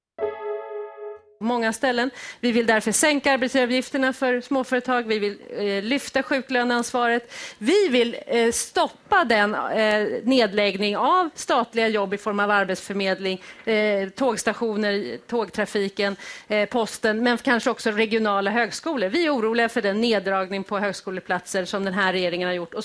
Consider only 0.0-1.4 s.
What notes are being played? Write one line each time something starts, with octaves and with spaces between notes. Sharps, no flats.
G#4 A4 C#5 E5